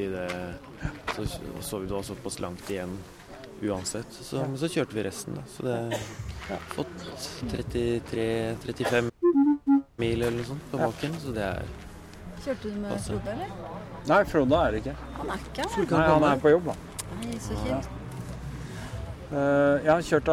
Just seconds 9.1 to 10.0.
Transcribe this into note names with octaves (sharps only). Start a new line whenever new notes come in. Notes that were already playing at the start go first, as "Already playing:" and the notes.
F4
C#4
D4
C#4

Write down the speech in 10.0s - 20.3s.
mil eller noe sånt på Ja. Så det er Kjørte du med. Frode, eller? Nei, Frode er det ikke. Han er ikke her. Han er på jobb, da. Nei, så kjipt. Eh, jeg har kjørt